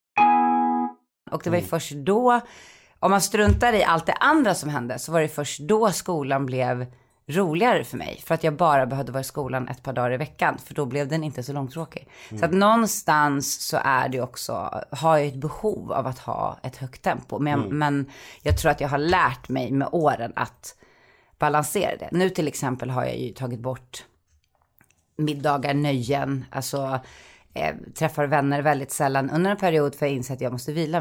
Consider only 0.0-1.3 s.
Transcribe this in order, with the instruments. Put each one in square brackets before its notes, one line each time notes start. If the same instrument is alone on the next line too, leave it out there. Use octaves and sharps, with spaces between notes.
[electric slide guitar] B3 E4 G#4 G#5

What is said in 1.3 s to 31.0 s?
Och det var ju först då, om man struntar i allt det andra som hände, så var det först då skolan blev roligare för mig. För att jag bara behövde vara i skolan ett par dagar i veckan. För då blev den inte så långtråkig. Så att någonstans så är det också, har jag ett behov av att ha ett högt tempo. Men, men jag tror att jag har lärt mig med åren att balansera det. Nu till exempel har jag ju tagit bort middagar, nöjen, alltså eh, träffar vänner väldigt sällan under en period för jag inser att jag måste vila